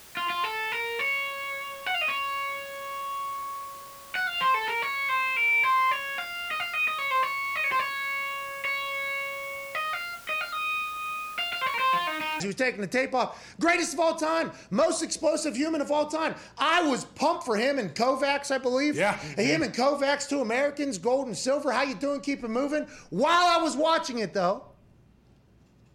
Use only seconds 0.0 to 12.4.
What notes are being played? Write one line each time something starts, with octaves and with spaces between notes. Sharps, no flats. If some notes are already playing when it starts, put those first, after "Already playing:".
F4
F4
A4
A#4
C#5
F#5
F5
D#5
C#5
F#5
F5
C5
A4
A#4
C#5
C5
A#4
C5
C#5
F5
D#5
F5
D#5
D#5
C#5
C5
C#5
D#5
C#5
C5
C#5
C#5
D#5
F5
D#5
F5
D#5
F5
F5
C5
C#5
A#4
C5
F4
D#4
D#4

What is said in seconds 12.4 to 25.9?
He was taking the tape off. Greatest of all time, most explosive human of all time. I was pumped for him and Kovacs, I believe. Yeah. him and Kovacs, two Americans, gold and silver. How you doing? Keep it moving. While I was watching it, though.